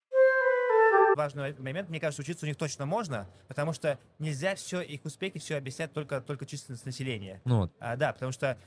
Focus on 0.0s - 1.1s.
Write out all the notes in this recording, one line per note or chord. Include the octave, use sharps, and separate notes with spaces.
C5
B4
A4
G4
A4